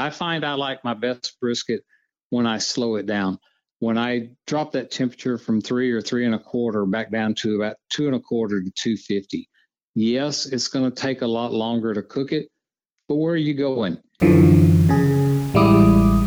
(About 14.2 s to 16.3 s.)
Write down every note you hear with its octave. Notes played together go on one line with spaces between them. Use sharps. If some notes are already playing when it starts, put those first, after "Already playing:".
F#2 D3 E3 F3
C#3 G#4
A1 G3 G#3 E4 D6 D#6